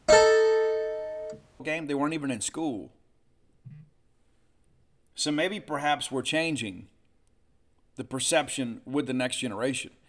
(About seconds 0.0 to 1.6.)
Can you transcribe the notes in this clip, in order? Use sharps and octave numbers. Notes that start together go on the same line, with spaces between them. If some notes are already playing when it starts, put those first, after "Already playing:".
D#4 A4